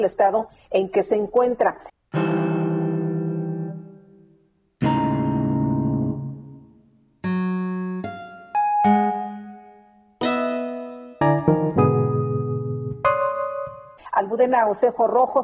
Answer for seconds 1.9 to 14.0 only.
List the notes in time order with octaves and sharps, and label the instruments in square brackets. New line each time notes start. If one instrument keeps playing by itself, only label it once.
[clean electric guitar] D#3 E3 G3 C5
D#2 A2 C#3 G#3 D#4 A#5
[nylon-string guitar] F#3
F5
[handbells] G#5
[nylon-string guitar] G#3 [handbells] F#5
[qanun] B3 D#5 E5
[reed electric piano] D3 E4 D5 G#5 A#5
D#3 F3 A#4
G#2 B2 D3 B3 G#4 D#6
C#5 D5 C6 D#6 F#6